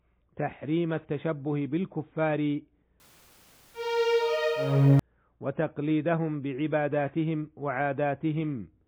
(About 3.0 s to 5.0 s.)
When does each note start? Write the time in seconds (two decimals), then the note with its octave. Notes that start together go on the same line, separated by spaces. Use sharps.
3.73 A#4
4.19 D#5
4.56 C#3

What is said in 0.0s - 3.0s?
تحريم التشبه بالكفار